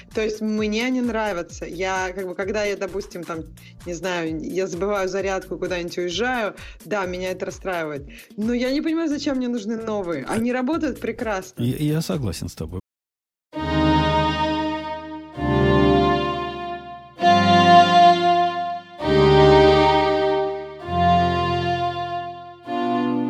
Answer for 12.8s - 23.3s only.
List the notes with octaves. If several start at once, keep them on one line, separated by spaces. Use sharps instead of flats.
D#2 D3 G#3 C4 D#4
D2 C3 G3 D4 F4
G2 F3 C4 F4
D2 D3 G#3 D#4 G4
F2 C3 F3 F4
B2 B3 D4 F4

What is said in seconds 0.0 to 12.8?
То есть мне они нравятся. Я, как бы, когда я, допустим, там, не знаю, я забываю зарядку, куда-нибудь уезжаю, да, меня это расстраивает. Но я не понимаю, зачем мне нужны новые. Они работают прекрасно. Я согласен с тобой.